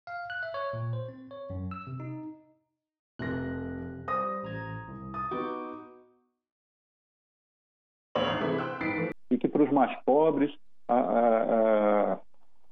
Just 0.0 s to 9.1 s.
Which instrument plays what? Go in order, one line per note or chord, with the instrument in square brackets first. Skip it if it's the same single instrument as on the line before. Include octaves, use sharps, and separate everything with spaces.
[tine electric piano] F5
F#6
E5
C#5
A#2
C5
C4
C#5
F#2
E6
C3
D#4
[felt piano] F1 A#4 A#6 [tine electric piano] F2 C3 F#6
[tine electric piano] G3 [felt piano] C5 D#6 A#6
[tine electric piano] A1 A#5 G#6
C2
[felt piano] D#6 [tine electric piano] A6
[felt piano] B3 D#4 F#4 [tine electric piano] C#6 D6 G6
[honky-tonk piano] D2 C#5 F#7
G#1
C3 E3 A3 E4 G#4
C5 G5 E6 F#6
G2 D#4 A6 B6 C7 D7
E3 F3 A3